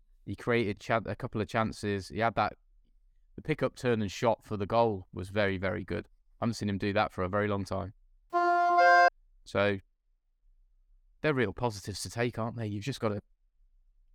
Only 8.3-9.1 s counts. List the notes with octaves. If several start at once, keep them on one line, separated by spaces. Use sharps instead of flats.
F4
C5 F5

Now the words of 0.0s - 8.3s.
He created chan- a couple of chances. He had that the pickup turn and shot for the goal was very, very good. I haven't seen him do that for a very long time.